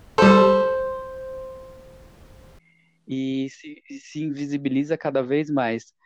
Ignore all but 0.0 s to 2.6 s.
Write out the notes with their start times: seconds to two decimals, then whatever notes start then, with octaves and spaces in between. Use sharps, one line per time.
0.18 G3 A4 C5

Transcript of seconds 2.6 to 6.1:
E se, se invisibiliza cada vez mais.